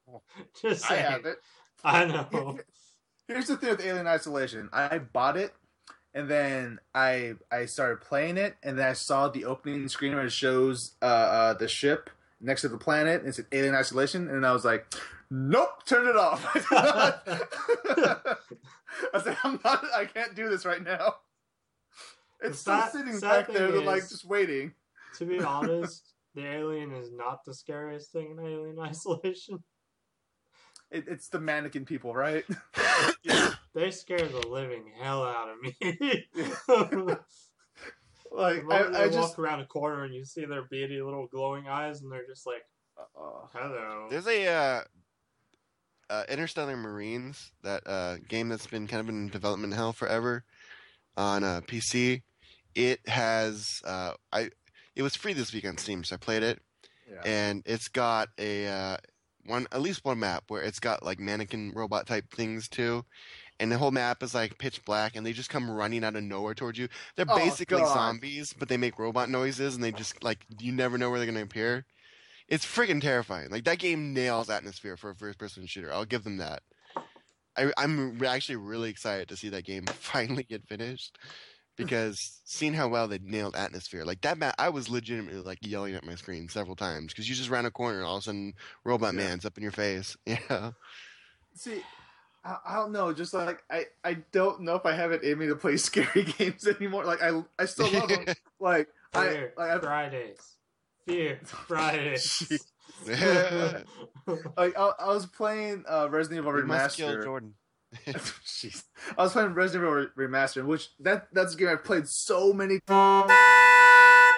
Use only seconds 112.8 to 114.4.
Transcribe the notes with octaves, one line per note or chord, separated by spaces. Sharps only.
G3
B4 A5